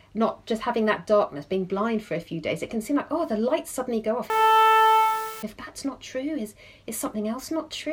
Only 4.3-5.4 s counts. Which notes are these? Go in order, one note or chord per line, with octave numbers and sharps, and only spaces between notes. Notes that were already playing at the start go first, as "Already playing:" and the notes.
Already playing: A4